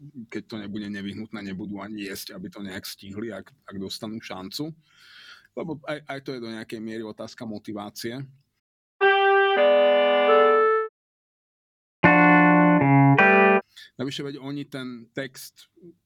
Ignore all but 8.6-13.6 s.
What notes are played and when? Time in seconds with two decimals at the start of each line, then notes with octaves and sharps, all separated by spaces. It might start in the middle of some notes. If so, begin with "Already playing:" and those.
9.01 G4
9.57 G#3 B3 D5
10.28 A4
12.04 F3 D4 F#4
12.81 C#3
13.18 G3 A3 G4 B4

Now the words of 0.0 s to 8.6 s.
keď to nebude nevyhnutné, nebudú ani jesť, aby to nejak stihli, ak, ak dostanú šancu. Lebo aj, aj to je do nejakej miery otázka motivácie.